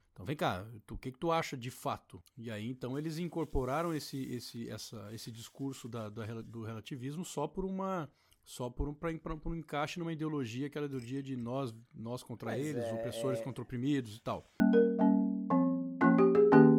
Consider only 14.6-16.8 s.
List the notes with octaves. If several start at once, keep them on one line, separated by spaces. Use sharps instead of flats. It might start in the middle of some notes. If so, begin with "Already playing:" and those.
Already playing: G3 A#3 C#4
A#4
G3 A#3 C#4
F3 C4
F3 A#3 C#4 F4
G4
G#4
D#3 A#3 C#4 G4